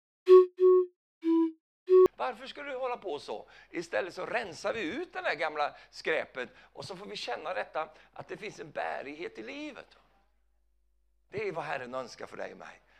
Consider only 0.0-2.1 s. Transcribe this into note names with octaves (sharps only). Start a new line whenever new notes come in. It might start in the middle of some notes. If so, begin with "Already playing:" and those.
F#4
F#4
E4
F#4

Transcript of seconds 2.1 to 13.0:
Varför ska du hålla på så? Istället så rensar vi ut det där gamla skräpet och så får vi känna detta att det finns en bärighet i livet. Det är vad Herren önskar för dig och mig.